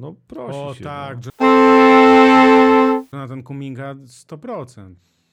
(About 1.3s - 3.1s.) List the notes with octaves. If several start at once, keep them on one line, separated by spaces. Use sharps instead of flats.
C4 A4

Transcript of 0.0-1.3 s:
No prosi o, się. tak, no.